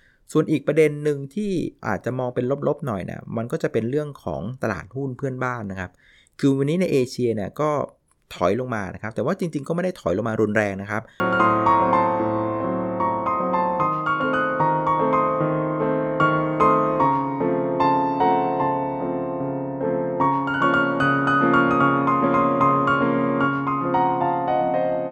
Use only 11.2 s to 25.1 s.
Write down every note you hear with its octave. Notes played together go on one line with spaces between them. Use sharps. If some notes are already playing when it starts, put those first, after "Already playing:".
Already playing: A2 F#3 C4 C#6 F6
F6
A2 C6 D#6
A#5 C#6
F#3 C4
A5 C6
A2
F#3 C4
A2 A#5 C#6
C6 D#6
F#3 C4
A5 C6
D#3 C6 D#6
C#6 F6
A3 C4 F6
D#6 F#6
D#3 A#5 C#6
A#5 C#6
A3 C4
C6 D#6
D#3
A3 C4
D#3 C#6 F6
A3 C4 C6 D#6
C#3 A#5 C#6
F3 A3 C4
C#3 A5 C6
F3 A3 C4 F#5 A#5
C#3 A5 C6
F3 A3 C4
C#3
F3 A3 C4
C#3 A#5 C#6
F6
F#6
F3 A#3 C#4 C#6 F6
C#6 F6
C#3 D#6 F#6
D#6 F#6
F3 A#3 C#4
C#6 F6
D#6
C#3 C#6 F6
C6 D#6
F3 A#3 C#4
C6 D#6
C#3 C6 D#6
C#6 F6
F3 A#3 C#4
C#3 C#6 F6
C6 D#6
F3 C4
F#5 A#5
C#3 F5 A5
D#5 F#5
F3 C4
C5 D#5